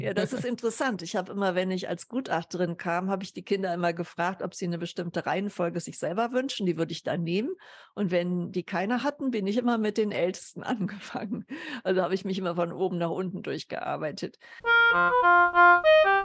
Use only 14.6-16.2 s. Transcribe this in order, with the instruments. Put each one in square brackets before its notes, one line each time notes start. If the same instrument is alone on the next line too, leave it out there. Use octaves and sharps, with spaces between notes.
[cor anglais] A#4
F3
B4
F4
F4
D#5
G4